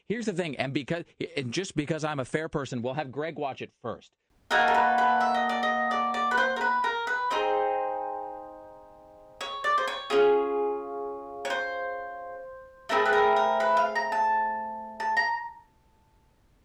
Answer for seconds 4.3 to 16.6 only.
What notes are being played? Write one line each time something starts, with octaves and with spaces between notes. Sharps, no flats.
A#3 D#4 F#4 A4 A#4
A#4
B4
B4
E5
D#5
D5
D#5
D5
D5
B4
C5
A#4
B4
A#4
B4
C4 D#4 G#4 C5
C#5
D5
C5
C#5
C#4 F4 G#4
C#5
C5
A3 C4 E4 G#4 A#4
B4
A#4
A#4
B4
F5
A#5
A5
A5
A#5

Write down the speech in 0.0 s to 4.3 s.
Here's the thing, and because and just because I'm a fair person, we'll have Greg watch it first,